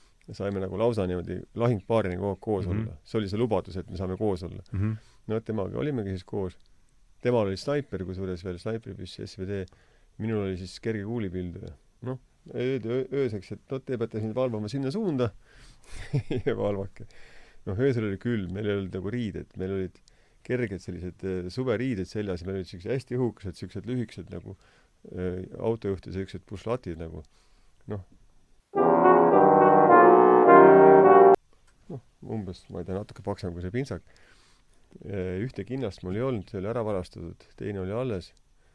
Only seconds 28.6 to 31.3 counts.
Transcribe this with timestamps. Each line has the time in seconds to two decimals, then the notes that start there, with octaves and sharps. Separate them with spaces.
28.75 E2 C#3 F3 G4
29.03 F#4
29.31 G2 D#3 F#3 G4
29.59 F#4
29.88 B1 A#2 F#3 F4
30.44 F#2 D#3 G3 F4
31.01 A#1 A#2 G3 F#4